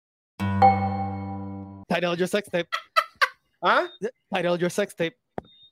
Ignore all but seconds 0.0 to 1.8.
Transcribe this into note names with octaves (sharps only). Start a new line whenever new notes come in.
G2
G5